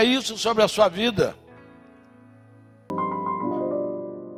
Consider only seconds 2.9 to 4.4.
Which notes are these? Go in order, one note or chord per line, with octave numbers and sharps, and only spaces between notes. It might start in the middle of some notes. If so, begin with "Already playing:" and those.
Already playing: G2 F3 C4 D#4 B5
C6
B5
C6
B2 G3 D4 F4 B5
D#5
C5
D5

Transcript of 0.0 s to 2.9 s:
isso sobre a sua vida.